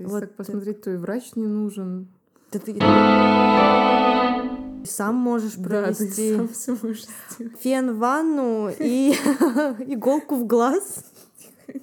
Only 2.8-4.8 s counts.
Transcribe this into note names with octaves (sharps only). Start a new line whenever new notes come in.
G#2 B3 F4 A4 E5
C4 D5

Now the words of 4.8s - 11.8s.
сам можешь провести. Да, ты сам все можешь сделать. Фен в ванну и иголку в глаз.